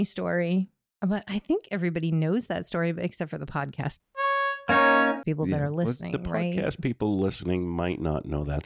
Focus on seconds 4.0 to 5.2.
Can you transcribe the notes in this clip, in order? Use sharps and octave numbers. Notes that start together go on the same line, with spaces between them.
C#5
A#3 C#4 D#4 C#5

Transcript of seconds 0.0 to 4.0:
story, but I think everybody knows that story, except for the podcast